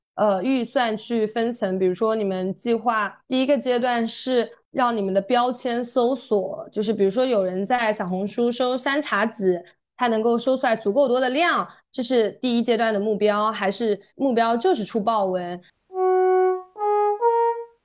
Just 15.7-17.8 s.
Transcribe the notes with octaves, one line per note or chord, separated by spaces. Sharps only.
F#4
G#4
A#4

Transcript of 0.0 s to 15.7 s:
呃预算去分层。比如说，你们计划第一个阶段是让你们的标签搜索，就是比如说有人在小红书搜山茶籽。它能够收出来足够多的量，这是第一阶段的目标，还是目标就是出爆文？